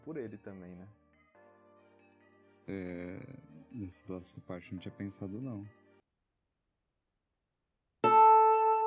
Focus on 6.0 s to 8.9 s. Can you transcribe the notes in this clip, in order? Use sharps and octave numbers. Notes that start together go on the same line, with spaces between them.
A4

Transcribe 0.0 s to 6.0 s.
por ele também, né? É. Nessa parte eu não tinha pensado, não.